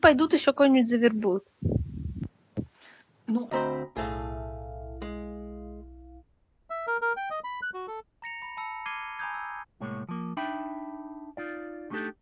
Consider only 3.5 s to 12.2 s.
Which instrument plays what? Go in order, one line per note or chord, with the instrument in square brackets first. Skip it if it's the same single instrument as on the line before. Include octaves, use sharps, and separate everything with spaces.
[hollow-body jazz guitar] D2 C4 C5 [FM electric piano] D#5 A#5 B5
[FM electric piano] B1 E4 F5 [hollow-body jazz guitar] A2 A3 G#4
[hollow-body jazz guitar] G#3
[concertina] E5
A#4
A#4
G5
D#5
B5
F#6
F#4
A4
[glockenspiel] A#5 A#6 C#7 F7
B5
A5 B5 E6 C#7
D6 F6 G#6 C7 D#7 G7
G#5 A#5 B5 D#6 G6 G#6
E6
[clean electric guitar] C2 A2 G#3 A#3 C#5
F3 A#3
D4 D#4 E5 G5 B5
D#4 F4 D5
G3 A3 D4 D#4 G4 A4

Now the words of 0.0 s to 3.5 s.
пойдут еще кого-нибудь завербуют. Ну,